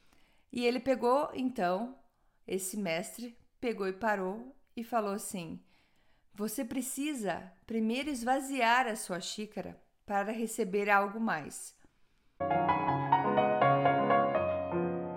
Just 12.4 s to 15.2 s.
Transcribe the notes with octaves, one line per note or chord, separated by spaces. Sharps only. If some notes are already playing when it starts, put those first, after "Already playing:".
Already playing: F#2 D#3 F#3 C#5 F5
D#3 F#3 F5 G#5
G#5 B5
C#3 G#5 B5
G#5
F#5 A#5
G#3 B3
D#5 F#5
C#3 C#5 F5
C#5 F5
G#3 B3
C#5 F5
F#2 D#5
F3 B3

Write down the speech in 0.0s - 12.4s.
E ele pegou, então, esse mestre pegou e parou e falou assim: Você precisa primeiro esvaziar a sua xícara para receber algo mais.